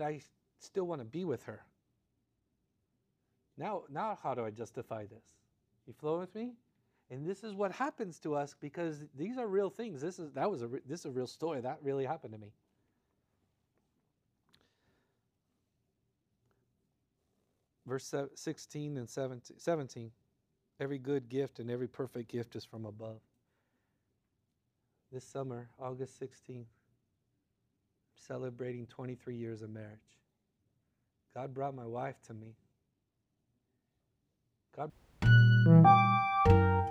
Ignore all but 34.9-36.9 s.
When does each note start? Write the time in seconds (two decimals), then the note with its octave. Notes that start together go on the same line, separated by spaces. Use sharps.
35.22 A#2 G3 F#6
35.66 E3
35.84 G5 D6
36.45 F#2 E4 A#4